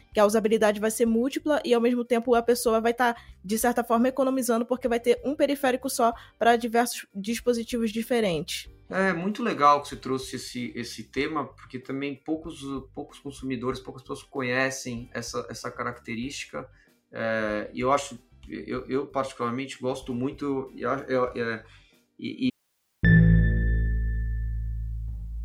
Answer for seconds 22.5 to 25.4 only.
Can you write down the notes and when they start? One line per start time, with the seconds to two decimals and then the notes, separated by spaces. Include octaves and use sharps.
23.03 A1 A6